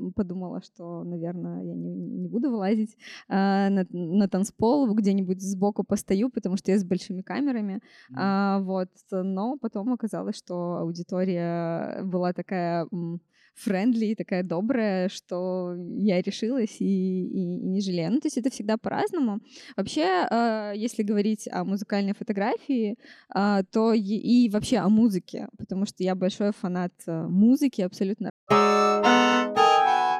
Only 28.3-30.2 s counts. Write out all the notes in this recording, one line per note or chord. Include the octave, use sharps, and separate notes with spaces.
G#3 D#4 F#4 C#5 D5 E6
B3 A4 F#5 A#5 C6
A4 A#4 D#5 G5 G#5
B3 F#4